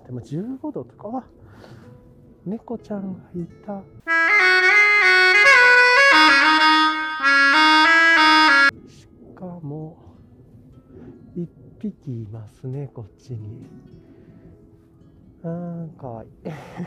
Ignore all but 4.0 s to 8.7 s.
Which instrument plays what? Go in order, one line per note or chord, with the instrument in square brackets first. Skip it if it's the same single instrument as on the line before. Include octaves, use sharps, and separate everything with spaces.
[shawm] E4
G#4
F#4
F#4
G#4
F#4
G#4
C#5
B4
B4
C#5
D#4
C#4
D#4
D#4
C#4
D#4
E4
D#4
C#4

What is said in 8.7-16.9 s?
しかも、一匹いますね、こっちに。あー、かわいい。